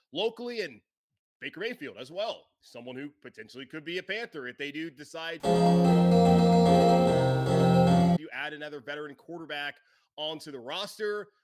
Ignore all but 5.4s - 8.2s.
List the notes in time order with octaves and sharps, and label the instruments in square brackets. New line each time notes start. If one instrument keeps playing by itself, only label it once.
[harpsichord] C#2 C#3 F3 C#4
D#4
C#4
F2 D#3 C4
A#3
F2 D#3 C4
A#3
A#3
F2 C#3 F3 C#4
C4
A#3
C4
C2 C3 D#3
F2 C3 D#3 C#4
C4
C4
G2 F3 C#4